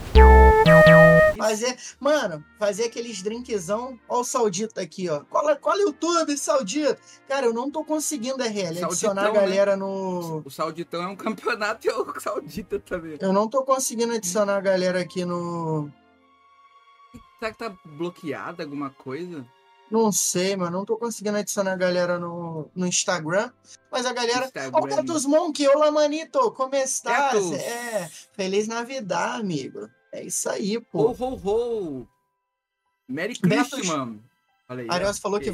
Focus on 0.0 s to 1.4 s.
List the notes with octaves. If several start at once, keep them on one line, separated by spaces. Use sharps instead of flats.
C2 A4
E3 D#5
E3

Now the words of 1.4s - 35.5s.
Fazer, mano, fazer aqueles drinkzão. Ó, o Saudito aqui, ó. Cola, cola YouTube, Saudito. Cara, eu não tô conseguindo, RL, adicionar a né? galera no. O Sauditão é um campeonato e o Saudita também. Eu não tô conseguindo adicionar a galera aqui no. Será que tá bloqueado alguma coisa? Não sei, mano. Não tô conseguindo adicionar a galera no, no Instagram. Mas a galera. Ó, o Instagram. Gatos Monk, olá, manito, como estás? É, feliz Navidad, amigo. É isso aí, pô. Ho, ho, ho! Merry Christmas! Olha aí. Arias ó. falou que isso.